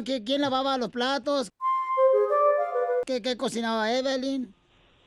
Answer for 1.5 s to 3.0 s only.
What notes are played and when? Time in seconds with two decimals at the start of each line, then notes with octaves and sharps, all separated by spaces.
1.61 C6
1.97 C5
2.12 G#4
2.30 D5
2.57 F5
2.74 B4
2.87 B4